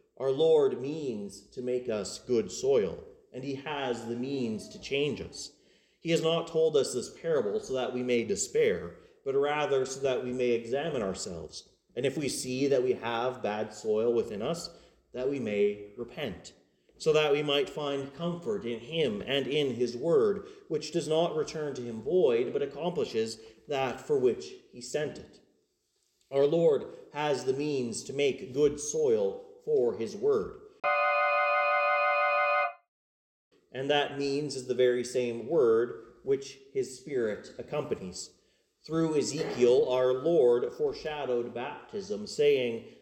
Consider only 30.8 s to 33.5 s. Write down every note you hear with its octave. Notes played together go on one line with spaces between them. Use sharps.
D5 F5 F#5 C6 D#6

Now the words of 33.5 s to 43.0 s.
and that means is the very same Word which His Spirit accompanies. Through Ezekiel, our Lord foreshadowed baptism, saying,